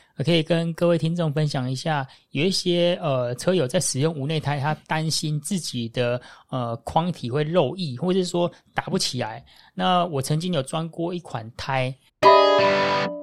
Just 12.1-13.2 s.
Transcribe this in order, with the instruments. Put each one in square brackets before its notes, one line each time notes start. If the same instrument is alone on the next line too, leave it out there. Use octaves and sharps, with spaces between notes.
[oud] D4 [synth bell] G4 D#5 [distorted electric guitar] G#4 [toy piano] E5 B5 D#6
[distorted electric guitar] G3 B3